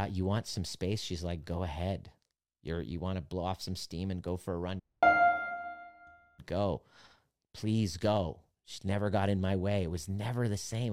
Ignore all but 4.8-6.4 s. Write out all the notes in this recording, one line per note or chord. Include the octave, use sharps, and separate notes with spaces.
F5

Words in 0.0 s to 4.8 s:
Uh, you want some space. She's like, go ahead. You're you want to blow off some steam and go for a run.